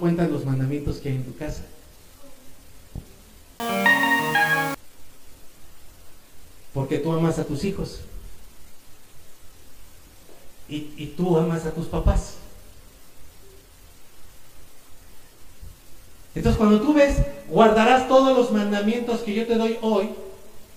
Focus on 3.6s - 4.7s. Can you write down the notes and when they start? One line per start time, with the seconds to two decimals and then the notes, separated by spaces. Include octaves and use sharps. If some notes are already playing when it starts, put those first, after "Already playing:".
Already playing: A#3
3.69 G3
3.86 C#4 A#5
4.02 A#3 A#5
4.19 D#3
4.35 D#3 G#5
4.53 C#4